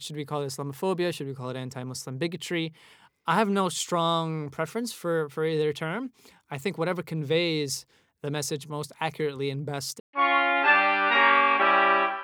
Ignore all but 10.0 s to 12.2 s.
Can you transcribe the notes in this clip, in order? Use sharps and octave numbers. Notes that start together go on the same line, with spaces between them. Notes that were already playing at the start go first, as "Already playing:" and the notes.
C#4 F4 C#6
G3 D4 G4 A5
A#3 C#4 G4 A#5
G3 C#4 E4 G4